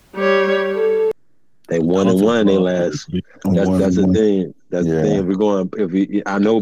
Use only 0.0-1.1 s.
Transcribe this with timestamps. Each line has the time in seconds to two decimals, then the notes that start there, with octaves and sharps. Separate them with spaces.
0.15 G3 C#5
0.75 A4